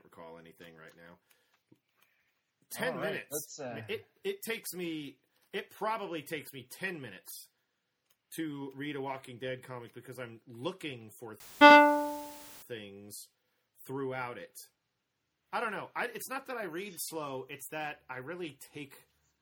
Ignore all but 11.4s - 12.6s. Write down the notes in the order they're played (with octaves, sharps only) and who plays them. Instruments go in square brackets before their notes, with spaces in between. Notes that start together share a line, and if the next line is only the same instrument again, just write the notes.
[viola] D4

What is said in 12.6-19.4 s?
things throughout it. I don't know. I, it's not that I read slow; it's that I really take